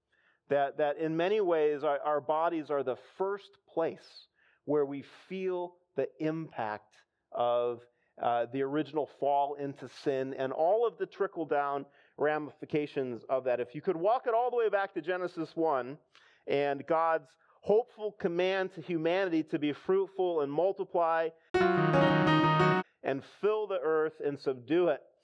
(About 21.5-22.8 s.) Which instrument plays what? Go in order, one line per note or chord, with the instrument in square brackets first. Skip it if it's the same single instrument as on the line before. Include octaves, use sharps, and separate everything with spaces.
[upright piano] F#4
[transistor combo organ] F#3 [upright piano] F4
[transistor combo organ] D#3
[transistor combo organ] F#3 [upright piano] C#4
[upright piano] D#4
[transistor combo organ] D#3 [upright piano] C#4
[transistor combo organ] D#3 [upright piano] D#4
[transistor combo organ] D#3 [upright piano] D#4
[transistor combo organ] F#3 [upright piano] F#4